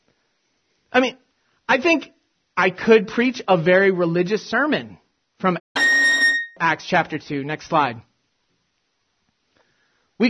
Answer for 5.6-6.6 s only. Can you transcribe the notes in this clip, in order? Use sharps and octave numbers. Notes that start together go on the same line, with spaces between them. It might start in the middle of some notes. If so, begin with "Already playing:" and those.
A#6